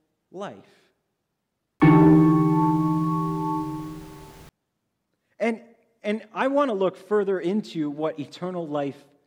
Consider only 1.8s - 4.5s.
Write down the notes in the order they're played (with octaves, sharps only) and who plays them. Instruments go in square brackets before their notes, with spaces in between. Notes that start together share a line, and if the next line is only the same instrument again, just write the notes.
[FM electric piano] D3 E3 D#4 G4 A5 C#6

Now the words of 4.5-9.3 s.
And, and I want to look further into what eternal life